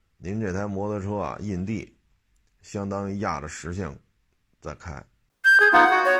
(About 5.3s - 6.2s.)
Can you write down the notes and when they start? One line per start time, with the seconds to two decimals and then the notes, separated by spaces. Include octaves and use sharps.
5.44 G6
5.60 G#4
5.73 B3 D#4 F4 F#5
5.91 F#4
6.05 C#5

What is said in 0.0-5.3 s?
您这台摩托车啊，印地，相当于压着实线在开，